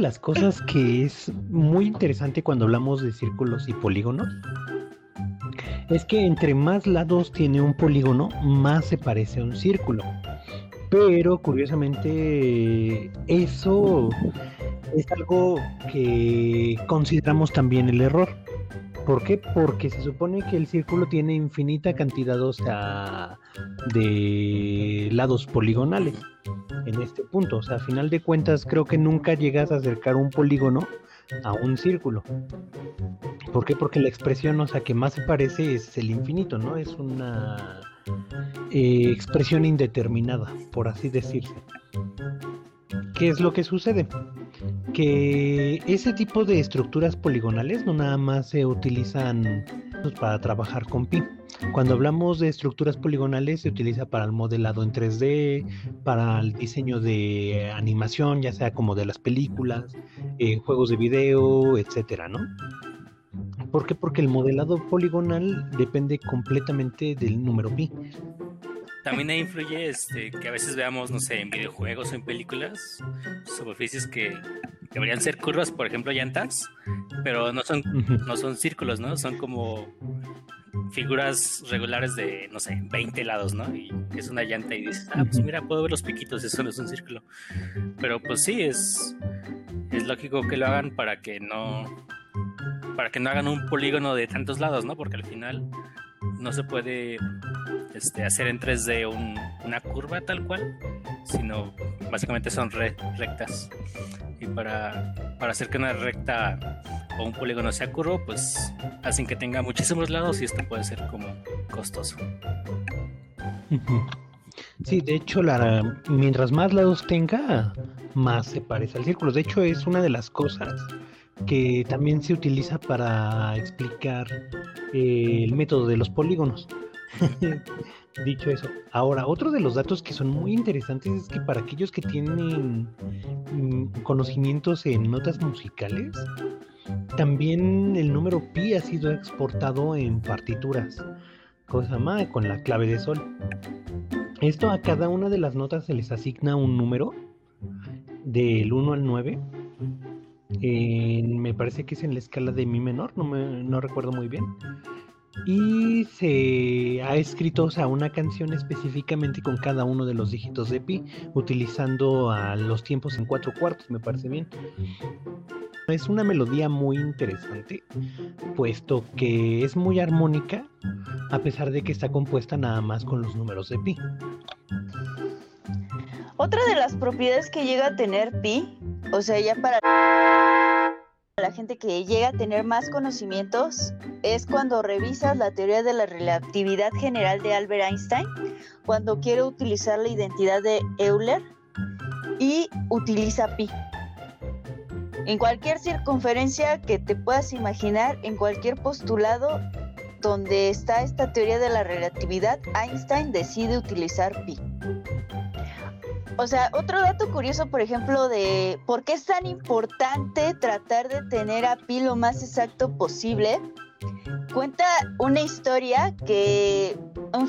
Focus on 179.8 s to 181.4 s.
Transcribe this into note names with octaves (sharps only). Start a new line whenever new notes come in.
E4 A#4 C5 E5 G#5 C6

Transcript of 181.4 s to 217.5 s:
la gente que llega a tener más conocimientos, es cuando revisas la teoría de la relatividad general de Albert Einstein, cuando quiere utilizar la identidad de Euler y utiliza pi. En cualquier circunferencia que te puedas imaginar, en cualquier postulado donde está esta teoría de la relatividad, Einstein decide utilizar pi. O sea, otro dato curioso, por ejemplo, de por qué es tan importante tratar de tener a pi lo más exacto posible, cuenta una historia que un